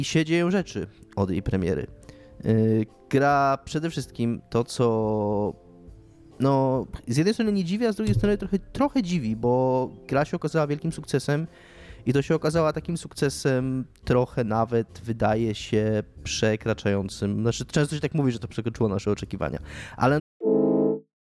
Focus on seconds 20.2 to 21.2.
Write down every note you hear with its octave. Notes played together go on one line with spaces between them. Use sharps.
D#3 G#3 C4 E4 A4